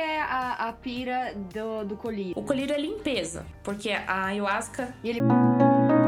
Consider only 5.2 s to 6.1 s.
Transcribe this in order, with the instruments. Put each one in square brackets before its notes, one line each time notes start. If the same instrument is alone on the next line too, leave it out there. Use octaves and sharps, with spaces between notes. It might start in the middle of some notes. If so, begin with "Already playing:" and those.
Already playing: [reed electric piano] B2 A3 E4 [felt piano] C#4
[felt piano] B3
C#4
D#4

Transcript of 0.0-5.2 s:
é a, a pira do, do colírio? O colírio é limpeza, porque a ayahuasca E ele